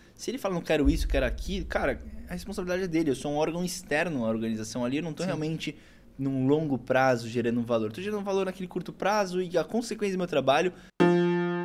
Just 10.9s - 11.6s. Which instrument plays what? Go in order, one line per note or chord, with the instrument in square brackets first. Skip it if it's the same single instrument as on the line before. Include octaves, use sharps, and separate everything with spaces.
[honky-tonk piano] F3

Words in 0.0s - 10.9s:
se ele fala não quero isso, quero aquilo, cara, a responsabilidade é dele. Eu sou um órgão externo à organização ali, eu não estou realmente num longo prazo gerando um valor. Estou gerando um valor naquele curto prazo e a consequência do meu trabalho,